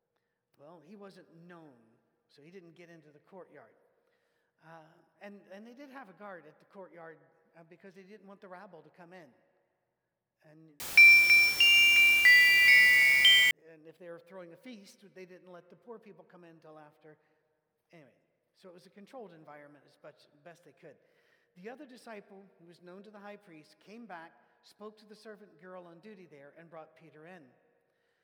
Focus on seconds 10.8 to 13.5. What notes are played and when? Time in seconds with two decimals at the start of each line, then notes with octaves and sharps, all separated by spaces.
10.97 D7
11.30 D7
11.60 F7
11.96 D7
12.25 B6
12.68 C#7
13.25 G7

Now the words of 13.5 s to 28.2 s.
and if they were throwing a feast, they didn't let the poor people come in until after. Anyway, so it was a controlled environment as best, best they could. The other disciple, who was known to the high priest, came back, spoke to the servant girl on duty there, and brought Peter in.